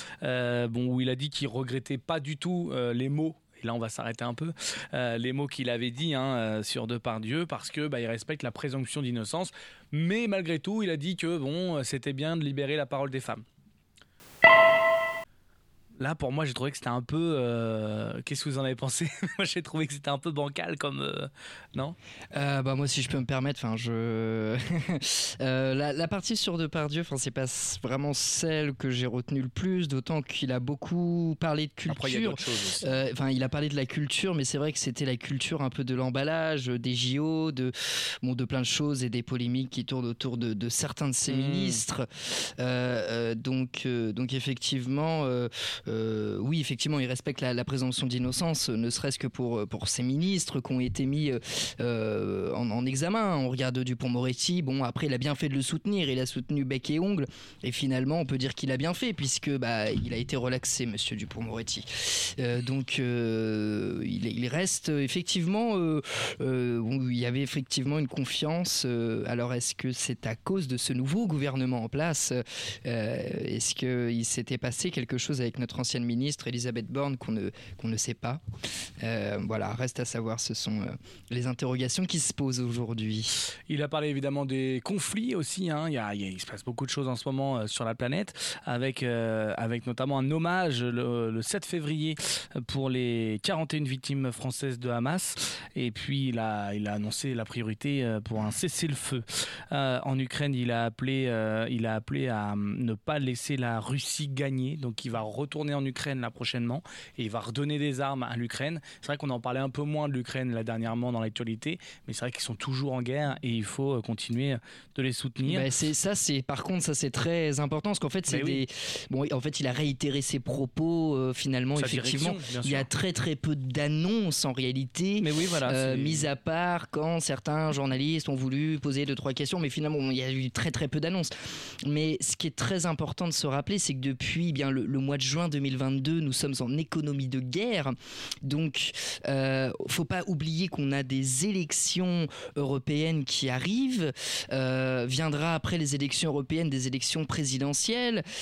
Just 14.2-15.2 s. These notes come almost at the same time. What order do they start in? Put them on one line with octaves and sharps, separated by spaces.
E5 A#5 C6